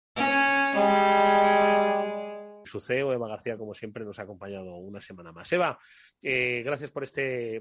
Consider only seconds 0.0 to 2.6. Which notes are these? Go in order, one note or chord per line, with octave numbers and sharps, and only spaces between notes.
C#4
G3 G#3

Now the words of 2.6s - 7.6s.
su CEO, Eva García, como siempre, nos ha acompañado una semana más. Eva, eh, gracias por este,